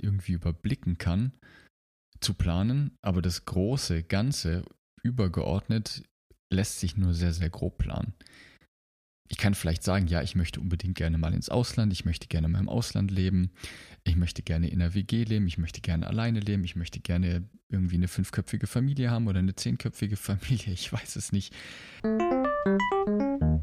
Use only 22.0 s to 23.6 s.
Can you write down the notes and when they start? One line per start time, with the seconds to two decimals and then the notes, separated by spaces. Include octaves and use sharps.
22.04 A3
22.20 F4
22.31 C4
22.45 D5
22.66 G3
22.80 B5
22.92 G4
23.07 G#3
23.20 C#4
23.41 D#2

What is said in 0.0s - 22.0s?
irgendwie überblicken kann, zu planen, aber das große Ganze übergeordnet lässt sich nur sehr, sehr grob planen. Ich kann vielleicht sagen, ja, ich möchte unbedingt gerne mal ins Ausland, ich möchte gerne mal im Ausland leben, ich möchte gerne in einer WG leben, ich möchte gerne alleine leben, ich möchte gerne irgendwie eine fünfköpfige Familie haben oder eine zehnköpfige Familie, ich weiß es nicht.